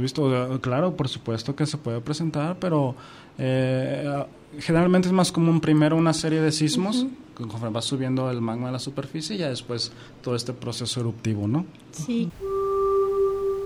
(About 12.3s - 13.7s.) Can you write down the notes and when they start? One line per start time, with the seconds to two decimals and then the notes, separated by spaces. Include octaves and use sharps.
12.41 G4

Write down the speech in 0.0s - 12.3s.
visto. Claro, por supuesto que se puede presentar, pero eh, generalmente es más común primero una serie de sismos, conforme va subiendo el magma a la superficie y ya después todo este proceso eruptivo, ¿no? Sí,